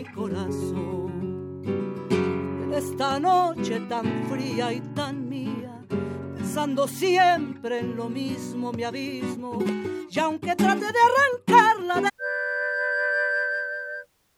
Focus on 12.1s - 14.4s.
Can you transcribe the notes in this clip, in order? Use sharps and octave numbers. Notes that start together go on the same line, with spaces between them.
B4 D5 G6